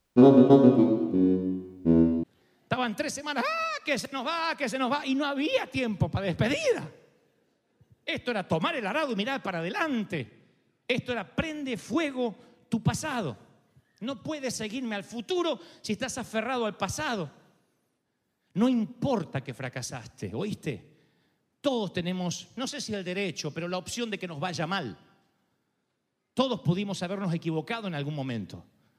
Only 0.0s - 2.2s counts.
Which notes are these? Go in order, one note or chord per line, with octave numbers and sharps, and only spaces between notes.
B2
C#3
B2
C#3
B2
A2
F#2
E2